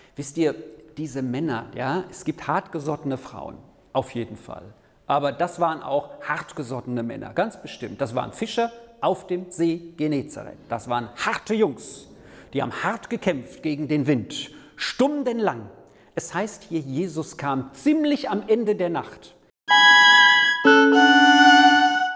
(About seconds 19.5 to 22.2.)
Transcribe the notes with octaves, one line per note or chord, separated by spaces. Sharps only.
G#5 B5 G#6
C#4 A4 F#6
D4 F#5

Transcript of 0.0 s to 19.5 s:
Wisst ihr, diese Männer, ja, es gibt hartgesottene Frauen, auf jeden Fall. Aber das waren auch hartgesottene Männer, ganz bestimmt. Das waren Fischer auf dem See Genezareth. Das waren harte Jungs. Die haben hart gekämpft gegen den Wind, stundenlang. Es heißt hier, Jesus kam ziemlich am Ende der Nacht,